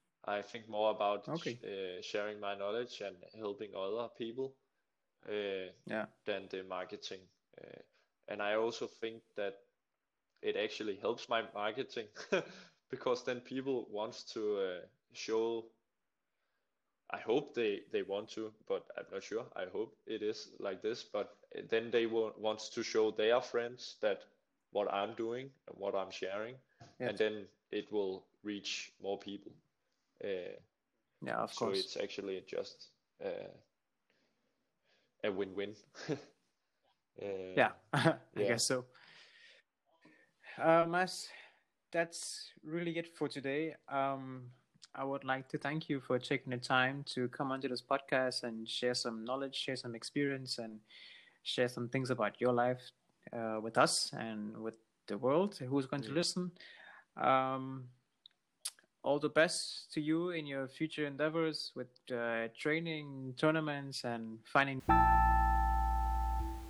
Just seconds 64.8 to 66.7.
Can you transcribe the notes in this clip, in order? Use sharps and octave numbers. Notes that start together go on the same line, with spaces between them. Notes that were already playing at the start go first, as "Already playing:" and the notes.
A#1 E4 G5 A5 E6 A6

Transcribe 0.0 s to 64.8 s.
I think more about Okay. uh, sharing my knowledge and helping other people uh, Yeah. than the marketing. Uh, and I also think that it actually helps my marketing because then people wants to uh, show. I hope they they want to, but I'm not sure. I hope it is like this, but then they will wants to show their friends that what I'm doing and what I'm sharing, Yeah. and then it will reach more people. Uh, Yeah. Of so course. So it's actually just uh, a win-win. Uh, Yeah. I yeah. guess so. Uh, Mads, that's really it for today. Um, I would like to thank you for taking the time to come onto this podcast and share some knowledge, share some experience, and share some things about your life uh, with us and with the world who's going to Mm. listen. Um, all the best to you in your future endeavors with uh, training, tournaments, and finding